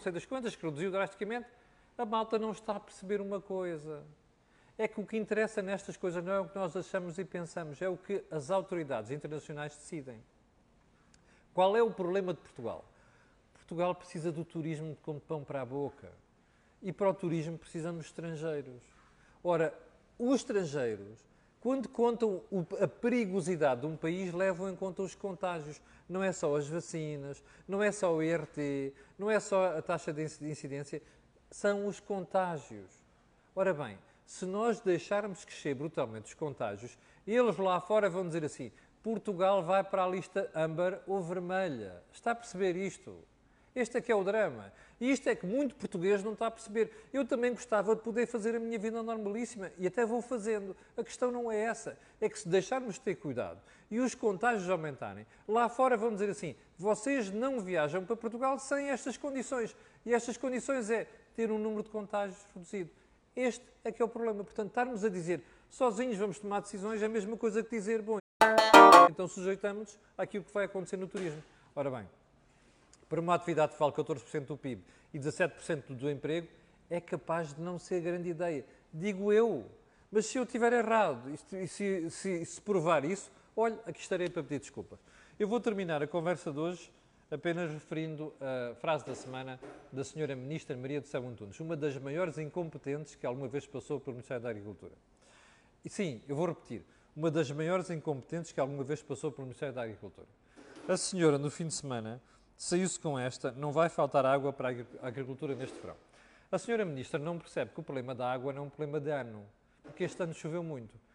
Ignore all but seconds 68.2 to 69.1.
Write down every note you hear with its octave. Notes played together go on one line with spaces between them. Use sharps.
A3
A3
G3 A#3 D#4 G4
D3 F3 F4 C#6